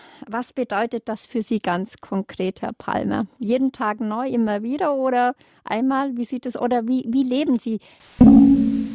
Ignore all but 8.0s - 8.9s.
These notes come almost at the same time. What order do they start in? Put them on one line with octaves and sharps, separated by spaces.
B3 A3 C#4